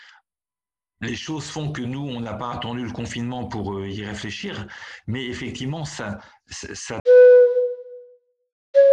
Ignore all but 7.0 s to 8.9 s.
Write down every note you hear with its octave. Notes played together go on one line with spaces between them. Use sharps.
B4
C#5